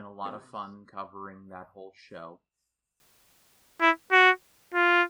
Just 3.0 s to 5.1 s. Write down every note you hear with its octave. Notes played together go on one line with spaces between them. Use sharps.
E4
F#4
F4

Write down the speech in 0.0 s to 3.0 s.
a lot of fun covering that whole show.